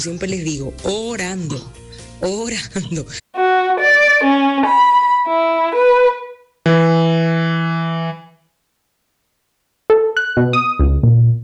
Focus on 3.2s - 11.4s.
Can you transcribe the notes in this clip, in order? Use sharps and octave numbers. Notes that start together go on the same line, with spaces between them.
F#4
D5
C#4
B5
E4
B4
E3
A4
F#6
B2
D#6
C#2
A#2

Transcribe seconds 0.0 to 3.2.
siempre les digo, orando, orando,